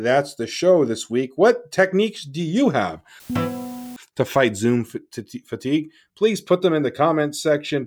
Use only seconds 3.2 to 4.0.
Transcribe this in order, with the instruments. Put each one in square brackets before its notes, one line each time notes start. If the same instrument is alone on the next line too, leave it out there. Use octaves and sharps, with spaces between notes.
[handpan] B3
[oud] E3